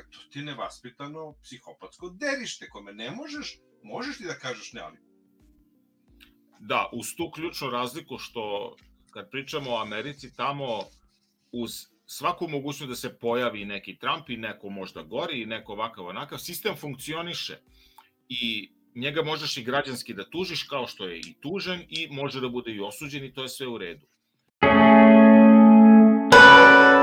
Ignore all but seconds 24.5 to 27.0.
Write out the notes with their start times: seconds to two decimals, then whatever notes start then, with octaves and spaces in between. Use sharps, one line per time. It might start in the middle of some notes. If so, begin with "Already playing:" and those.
24.63 A3 C#4 G#4
26.32 C#4 F#4 A4 B4 D5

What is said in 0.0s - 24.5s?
To ti je nevaspitano, psihopatsko derište, kome ne možeš, možeš ti da kažeš ne, ali... Da, uz tu ključnu razliku što kad pričamo o Americi, tamo uz svaku mogućnost da se pojavi neki Trump i neko možda gori i neko ovakav onakav, sistem funkcioniše i njega možeš i građanski da tužiš kao što je i tužen i može da bude i osuđen i to je sve u redu.